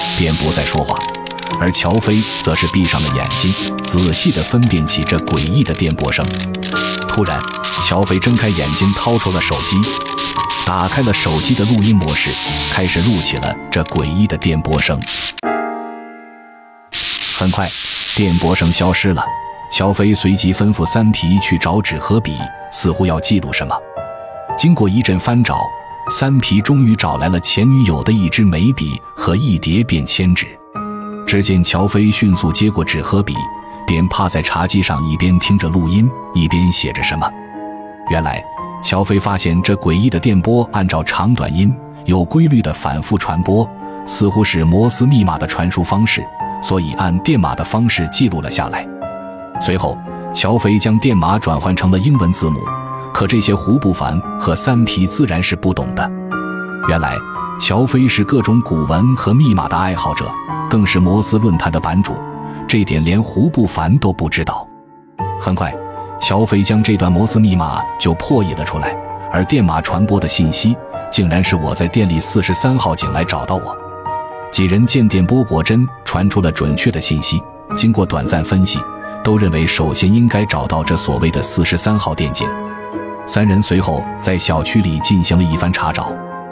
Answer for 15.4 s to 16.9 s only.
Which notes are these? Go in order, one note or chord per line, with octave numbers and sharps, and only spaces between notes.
A#3 D#4 G4 G#4 E5 F5